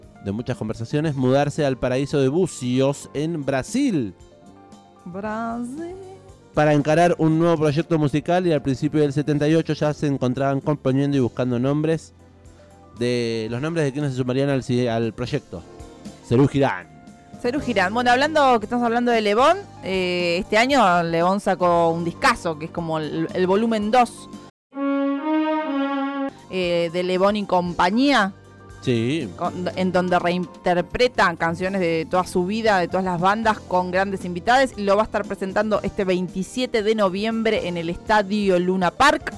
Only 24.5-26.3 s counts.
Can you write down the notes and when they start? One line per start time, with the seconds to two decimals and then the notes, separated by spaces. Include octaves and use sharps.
24.75 C#4
25.23 D#4
25.73 C#4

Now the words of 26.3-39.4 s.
eh, de Lebón y compañía, Sí, con- en donde reinterpreta canciones de toda su vida, de todas las bandas, con grandes invitados. Y lo va a estar presentando este 27 de noviembre en el Estadio Luna Park.